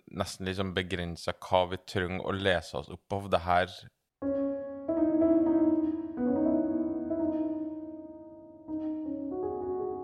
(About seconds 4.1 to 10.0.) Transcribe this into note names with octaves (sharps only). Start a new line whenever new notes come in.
C#4
E4
D#4
E4
D#4
B3
C#4
D#4
E4
E4
D#4
D#4
C#4
F#4
G#4
F#4
G#4